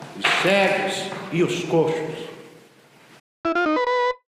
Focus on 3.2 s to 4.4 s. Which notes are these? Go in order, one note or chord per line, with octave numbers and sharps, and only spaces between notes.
E4
F4
D#4
B4
B4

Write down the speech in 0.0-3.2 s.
os cegos e os coxos.